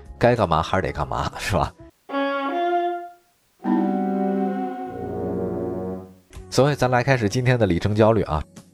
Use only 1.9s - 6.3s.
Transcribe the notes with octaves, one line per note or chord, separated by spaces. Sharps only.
C#4
F4
G3 B3 C4 D#4 E4 F#4
A#1 F#2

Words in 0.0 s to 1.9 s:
该干嘛还是得干嘛，是吧？